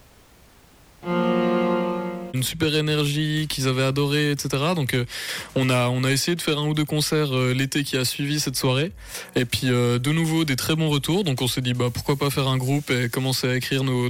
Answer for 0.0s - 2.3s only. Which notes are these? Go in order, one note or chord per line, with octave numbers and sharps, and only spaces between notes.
F3 F#3 A#3